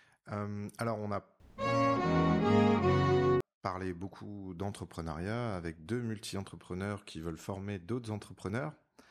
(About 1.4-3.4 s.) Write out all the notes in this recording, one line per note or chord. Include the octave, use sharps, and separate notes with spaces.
A#2 A#3 C#4 C#5
E2 D#3 G#3 C#4 F#4
G#2 D#3 A#3 G#4
F#2 C#3 E3 B3 F#4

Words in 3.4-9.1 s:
parlé beaucoup d'entrepreneuriat avec deux multi-entrepreneurs qui veulent former d'autres entrepreneurs.